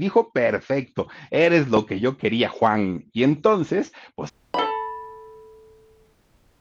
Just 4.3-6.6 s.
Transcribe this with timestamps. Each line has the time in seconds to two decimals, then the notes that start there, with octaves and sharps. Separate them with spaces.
4.54 A4 B5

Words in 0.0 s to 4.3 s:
dijo, perfecto, eres lo que yo quería, Juan. Y entonces, pues